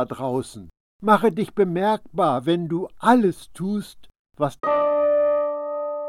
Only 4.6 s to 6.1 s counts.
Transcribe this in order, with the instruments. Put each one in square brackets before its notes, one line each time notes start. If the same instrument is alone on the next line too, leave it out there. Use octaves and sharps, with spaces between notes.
[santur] D4 D#5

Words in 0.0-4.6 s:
draußen, mache dich bemerkbar, wenn du alles tust, was